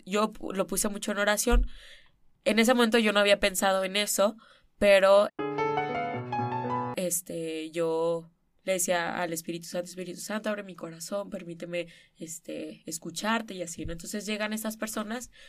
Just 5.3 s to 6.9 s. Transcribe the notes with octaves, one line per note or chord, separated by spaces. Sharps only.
D3 G#4
A4
D3
F#5
B3
F5
B2
G#5
B2
A5
B3
B5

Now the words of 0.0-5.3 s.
yo lo puse mucho en oración. En ese momento yo no había pensado en eso, pero